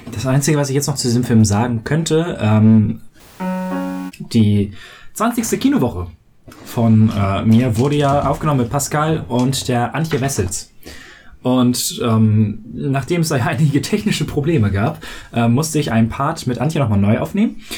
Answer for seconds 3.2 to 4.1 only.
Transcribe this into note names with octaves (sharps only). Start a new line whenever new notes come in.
F#3
C#4 F#4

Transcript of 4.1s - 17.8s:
die 20. Kinowoche von äh, mir wurde ja aufgenommen mit Pascal und der Antje Wessels. Und ähm, nachdem es da einige technische Probleme gab, äh, musste ich einen Part mit Antje nochmal neu aufnehmen.